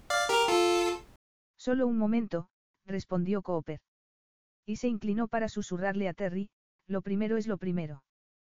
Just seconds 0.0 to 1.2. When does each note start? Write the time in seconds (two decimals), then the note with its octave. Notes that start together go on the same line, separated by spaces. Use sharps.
0.10 D5 F5
0.29 G4 A#4
0.48 F4 A4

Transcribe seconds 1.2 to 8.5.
Solo un momento, respondió Cooper. Y se inclinó para susurrarle a Terry, lo primero es lo primero.